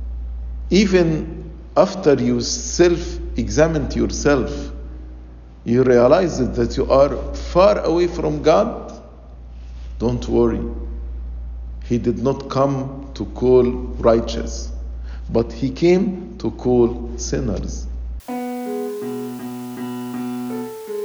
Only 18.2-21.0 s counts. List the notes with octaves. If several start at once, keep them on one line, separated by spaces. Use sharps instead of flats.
B3
G#3
B2
B2
B2
B2
A4
G#3